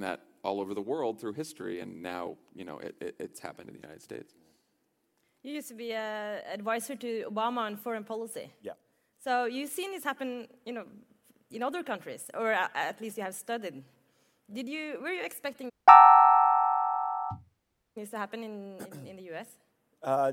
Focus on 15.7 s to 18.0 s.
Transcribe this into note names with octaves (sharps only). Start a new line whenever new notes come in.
F#5 G5 A5 A#5 D6 E6